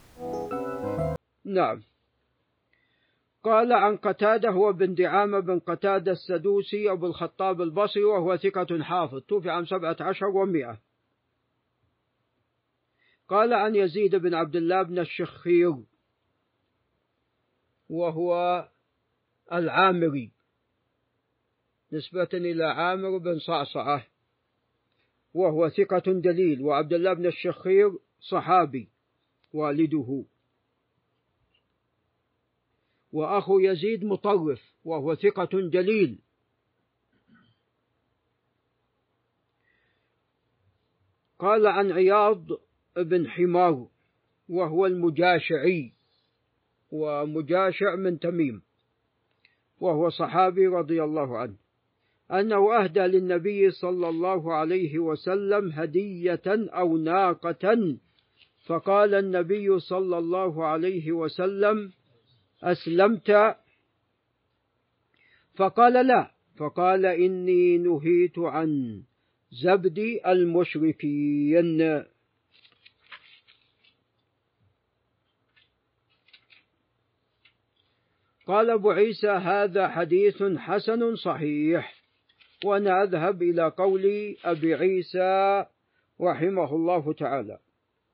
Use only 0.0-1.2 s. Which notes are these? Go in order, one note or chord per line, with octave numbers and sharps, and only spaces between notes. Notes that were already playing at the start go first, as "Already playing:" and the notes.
G2 E3 B3
G#4
C3 C4 C#4 B4 F#5 E6
G#2 D#4 B4 C5
D#2 D#3 B4 C5 E5 F5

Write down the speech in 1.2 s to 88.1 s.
نعم. قال عن قتادة هو بن دعامة بن قتادة السدوسي أبو الخطاب البصري وهو ثقة حافظ توفي عام سبعة عشر ومئة قال عن يزيد بن عبد الله بن الشخير وهو العامري. نسبة إلى عامر بن صعصعة وهو ثقة دليل وعبد الله بن الشخير صحابي والده. وأخو يزيد مطرف وهو ثقة جليل قال عن عياض بن حمار وهو المجاشعي ومجاشع من تميم وهو صحابي رضي الله عنه. أنه أهدى للنبي صلى الله عليه وسلم هدية أو ناقة فقال النبي صلى الله عليه وسلم أسلمت؟ فقال لا. فقال إني نهيت عن زبد المشركين. قال أبو عيسى هذا حديث حسن صحيح. وأنا أذهب إلى قول أبي عيسى رحمه الله تعالى.